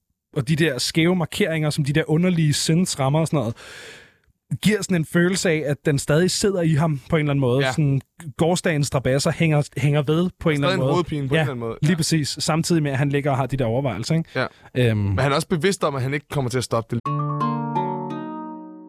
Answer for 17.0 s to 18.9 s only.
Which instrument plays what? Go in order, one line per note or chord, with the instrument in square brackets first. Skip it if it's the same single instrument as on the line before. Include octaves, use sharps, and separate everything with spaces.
[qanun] D3 [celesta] C#6
[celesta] D6
C#6
[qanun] A#3 [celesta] C6
[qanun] F#3 [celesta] A5
[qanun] D#4